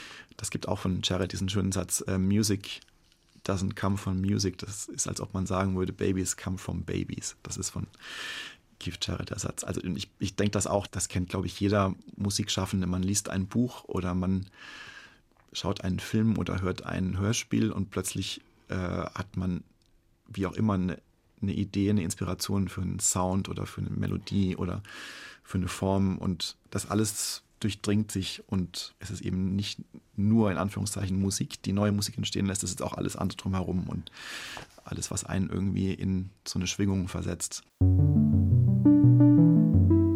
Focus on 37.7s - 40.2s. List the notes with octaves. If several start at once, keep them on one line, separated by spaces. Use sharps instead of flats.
F#2
D3
A3
F#2
B2
G3
D4
B2
D4
E3
A3
F#2
E4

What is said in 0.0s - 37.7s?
das gibt auch von Jared diesen schönen Satz, äh, Music doesn't come from music. Das ist, als ob man sagen würde, Babies come from babies. Das ist von Keith Jarrett der Satz. Also ich, ich denke das auch, das kennt, glaube ich, jeder Musikschaffende. Man liest ein Buch oder man schaut einen Film oder hört ein Hörspiel und plötzlich äh, hat man, wie auch immer, eine, eine Idee, eine Inspiration für einen Sound oder für eine Melodie oder für eine Form und das alles durchdringt sich und es ist eben nicht nur in Anführungszeichen Musik, die neue Musik entstehen lässt, es ist auch alles andere drumherum und alles, was einen irgendwie in so eine Schwingung versetzt.